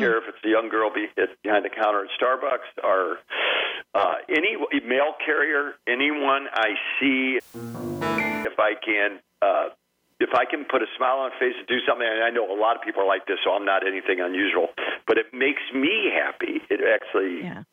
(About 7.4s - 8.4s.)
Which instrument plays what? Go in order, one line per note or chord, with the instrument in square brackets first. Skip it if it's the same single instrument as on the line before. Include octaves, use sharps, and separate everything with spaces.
[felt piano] A#2
G1
[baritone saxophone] E3 [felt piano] A3 A#4 B5
[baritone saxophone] D4 [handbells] C7 D7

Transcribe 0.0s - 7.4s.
care if it's a young girl be, behind the counter at Starbucks or uh, any mail carrier, anyone I see.